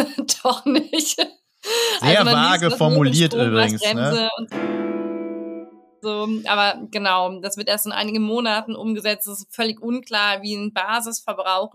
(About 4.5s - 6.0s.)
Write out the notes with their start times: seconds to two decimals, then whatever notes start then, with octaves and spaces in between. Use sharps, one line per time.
4.51 G#3 A3 B3 D4 E4 F4